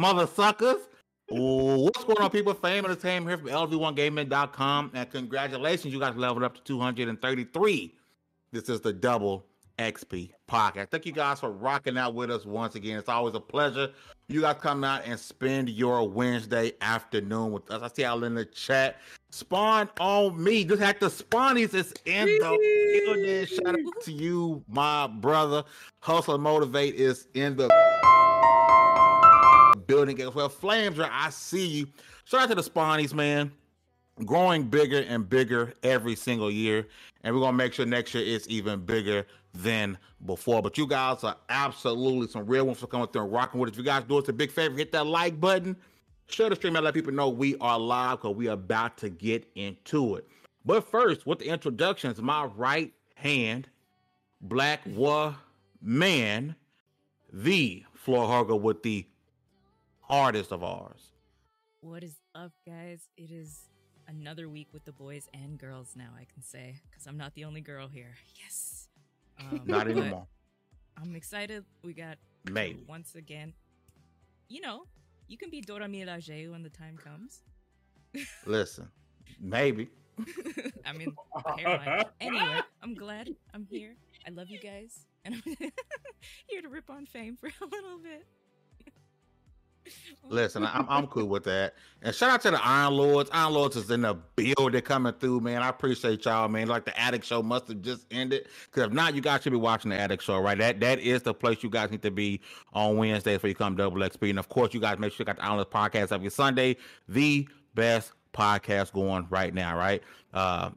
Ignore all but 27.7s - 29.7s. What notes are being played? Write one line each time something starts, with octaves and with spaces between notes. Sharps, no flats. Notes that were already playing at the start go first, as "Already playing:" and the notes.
Already playing: E5
C6
A#5
C6
C6
E6
D6
C6
D6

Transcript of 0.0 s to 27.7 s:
mother suckers. What's going on, people? Fame Entertainment here from LV1Gaming.com, and congratulations, you guys leveled up to 233. This is the double XP podcast. Thank you guys for rocking out with us once again. It's always a pleasure. You guys come out and spend your Wednesday afternoon with us. I see y'all in the chat. Spawn on me. Just had the Spawnies is in the building. Shout out to you, my brother. Hustle and Motivate is in the